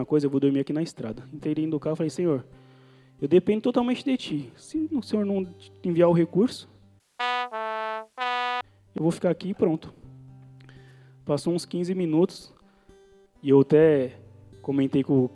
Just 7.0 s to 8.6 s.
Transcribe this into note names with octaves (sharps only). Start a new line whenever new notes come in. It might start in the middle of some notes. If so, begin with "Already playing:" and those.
B3
A3
B3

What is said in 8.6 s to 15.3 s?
eu vou ficar aqui e pronto. Passou uns 15 minutos e eu até comentei com,